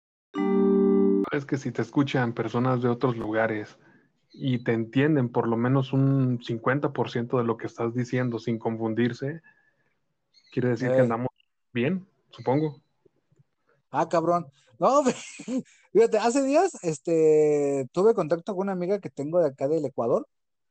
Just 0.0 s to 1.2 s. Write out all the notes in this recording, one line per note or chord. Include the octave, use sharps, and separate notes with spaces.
G3 A#3 D4 G4